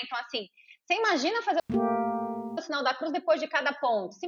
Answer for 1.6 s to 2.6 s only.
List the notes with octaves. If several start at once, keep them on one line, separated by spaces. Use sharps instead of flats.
A3 A#3 G4